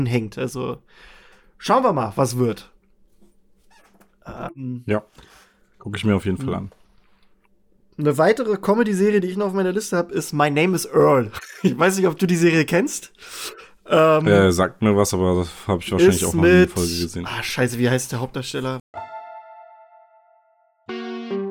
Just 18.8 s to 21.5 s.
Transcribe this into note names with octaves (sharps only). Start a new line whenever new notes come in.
E5 F5 A5
A#3 F#4
G3 G4